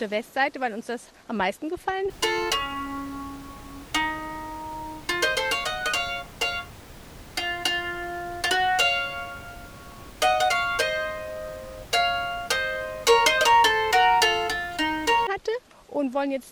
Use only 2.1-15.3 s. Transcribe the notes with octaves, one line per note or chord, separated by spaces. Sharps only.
F4 A4
C#4
D#4
F4
C5 D#5
A4 C5
C#5 F5
D#5 F#5
D#5
C#5 F5
C#5 F5
F4
F4
F4
F#4
C#5 F5
D#5 F#5
F#5
C#5 F5
C5 D#5
C#5 F5
C5 D#5
A#4 C#5
C5 D#5
D#5
A#4 C#5
A4 C5
F#4 A#4
F4 A4
F4
D#4
A#4 C#5